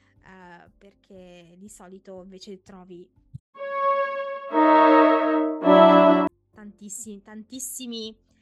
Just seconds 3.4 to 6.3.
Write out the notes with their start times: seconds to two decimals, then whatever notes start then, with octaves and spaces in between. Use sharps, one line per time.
3.59 C#5
4.52 D#4 A#4 C#5 E5
5.64 F#3 D4 E4 E5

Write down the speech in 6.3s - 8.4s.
tantissimi, tantissimi,